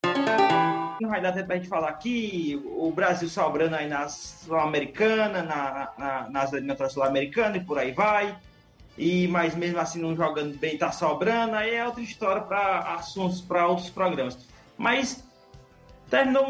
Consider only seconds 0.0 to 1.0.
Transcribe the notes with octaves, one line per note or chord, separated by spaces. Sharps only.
F3
C#4
A3
G4
E3